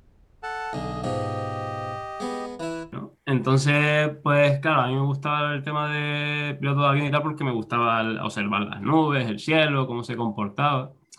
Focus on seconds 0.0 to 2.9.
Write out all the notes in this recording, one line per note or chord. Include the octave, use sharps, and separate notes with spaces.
A4 F#5 A5
B1 D3 G#4 D#5
G#2 B2 F3 G4 D#5
G#3 B3
E3 E4 B4